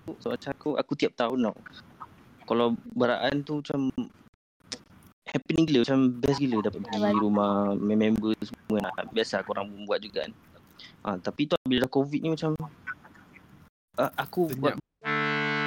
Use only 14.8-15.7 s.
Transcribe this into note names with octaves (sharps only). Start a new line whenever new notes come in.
D3 A3 D4 A4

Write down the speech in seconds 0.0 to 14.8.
so, macam aku aku tiap tahun tau. Kalau beraan tu macam happening gila macam best gila dapat pergi rumah member semua nak biasa korang pun buat juga kan. Ah tapi tu bila dah covid ni macam uh, aku buat Senyap.